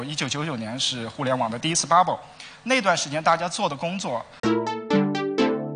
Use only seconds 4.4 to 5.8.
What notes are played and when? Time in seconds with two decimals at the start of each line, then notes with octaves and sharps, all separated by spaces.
4.43 A#2 A3 E4 A#4
4.67 A4
4.90 D3 G3 D4 A4
5.15 G4
5.38 D3 A3 C4 E4 A4